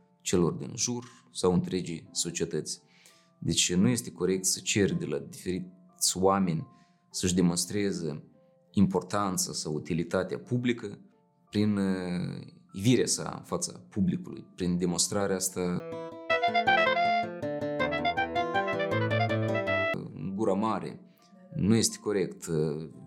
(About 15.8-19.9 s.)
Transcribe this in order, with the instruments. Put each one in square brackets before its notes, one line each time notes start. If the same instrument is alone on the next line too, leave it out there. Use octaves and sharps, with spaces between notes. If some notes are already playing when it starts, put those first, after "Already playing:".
Already playing: [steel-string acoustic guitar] E3
E4
E4
[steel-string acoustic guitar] B4 [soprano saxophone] E5
[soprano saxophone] F5
[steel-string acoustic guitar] A3
[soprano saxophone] F5
[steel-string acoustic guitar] F3 [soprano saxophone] G5
[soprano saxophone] E5
[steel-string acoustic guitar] F3 [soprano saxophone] C5
[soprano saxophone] F5
[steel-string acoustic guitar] A3
F3
D3
D3
[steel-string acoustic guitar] E2 [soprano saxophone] C5
[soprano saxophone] E5
[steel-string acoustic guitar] E2
[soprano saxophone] F5
[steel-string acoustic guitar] E3 [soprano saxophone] G5
[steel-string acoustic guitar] F4 [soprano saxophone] F5
[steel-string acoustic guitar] G3 [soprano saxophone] G5
[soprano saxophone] E5
[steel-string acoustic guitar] E3
[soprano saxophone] D5
[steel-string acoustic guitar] A2 [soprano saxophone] C5
[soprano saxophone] B4
[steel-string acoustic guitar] A2 [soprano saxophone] D5
[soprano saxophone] F5
[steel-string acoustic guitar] A2 [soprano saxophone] D5
[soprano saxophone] D5
[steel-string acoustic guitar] G3
[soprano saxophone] E5
[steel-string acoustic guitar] G2 [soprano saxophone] E5